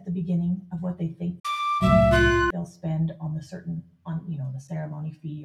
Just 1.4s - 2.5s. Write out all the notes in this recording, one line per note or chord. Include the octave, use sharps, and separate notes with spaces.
D6
C2 A2 F#3 E5
F4 F#6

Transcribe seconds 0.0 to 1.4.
the beginning of what they think